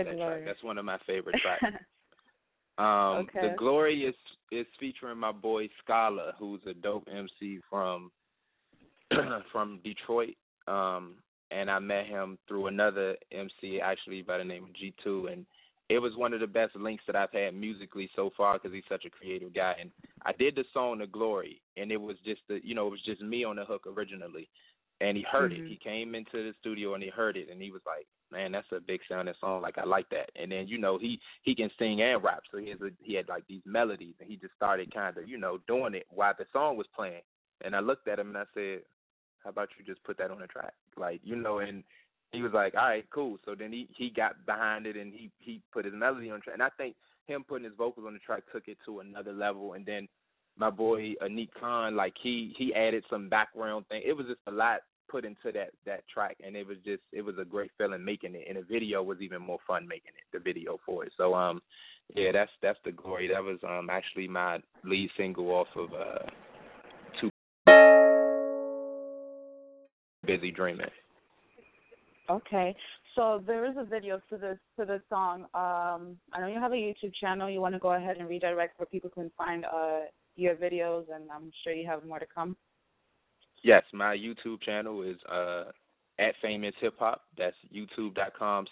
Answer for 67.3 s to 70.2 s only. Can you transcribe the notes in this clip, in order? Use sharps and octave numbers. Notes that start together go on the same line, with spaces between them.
C#4 A4 D#5 G#5